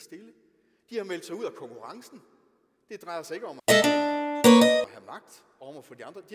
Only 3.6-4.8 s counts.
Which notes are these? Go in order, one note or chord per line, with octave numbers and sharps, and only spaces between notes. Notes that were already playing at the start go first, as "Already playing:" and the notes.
G#3 A4 D#5 E5
D4
A#3 B4 C#5
D#5